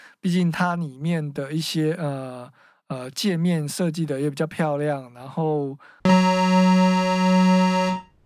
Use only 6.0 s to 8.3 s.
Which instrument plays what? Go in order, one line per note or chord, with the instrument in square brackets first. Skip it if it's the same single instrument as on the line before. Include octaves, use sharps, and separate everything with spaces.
[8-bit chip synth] F#3 A#5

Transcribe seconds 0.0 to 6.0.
毕竟它里面的一些呃呃界面设计的也比较漂亮，然后。